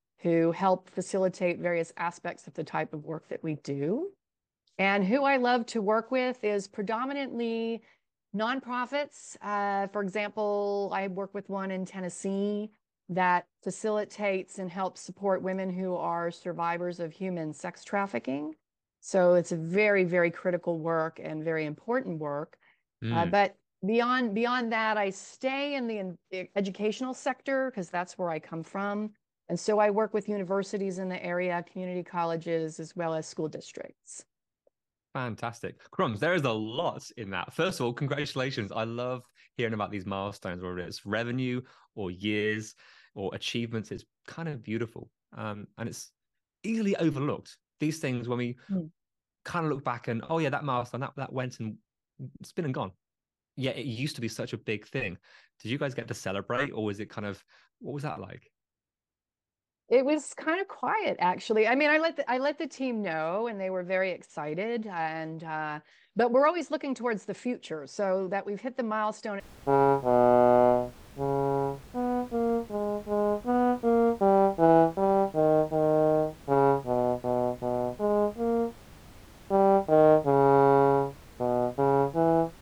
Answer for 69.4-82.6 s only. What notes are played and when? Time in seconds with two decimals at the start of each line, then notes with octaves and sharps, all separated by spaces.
69.67 C#3
70.05 B2
71.18 C#3
71.94 B3
72.32 A#3
72.70 G#3
73.08 G#3
73.46 B3
73.83 A#3
74.21 G3
74.59 E3
74.97 G3
75.35 D#3
75.72 D#3
76.48 C#3
76.86 B2
77.24 B2
77.62 B2
77.99 G#3
78.37 A#3
79.51 G3
79.89 D#3
80.26 C#3
81.40 B2
81.78 C#3
82.15 E3